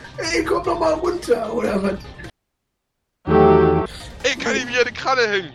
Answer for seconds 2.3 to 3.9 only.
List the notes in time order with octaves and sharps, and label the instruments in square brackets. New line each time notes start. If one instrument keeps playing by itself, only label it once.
[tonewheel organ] E2 D#3 [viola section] F#3 A3 G4